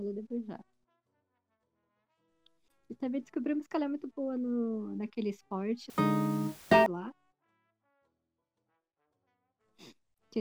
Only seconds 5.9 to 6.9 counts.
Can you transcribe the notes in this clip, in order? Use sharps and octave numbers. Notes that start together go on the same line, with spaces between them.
D3 G#3 D#4 D#6
A3 G4 E5 A#5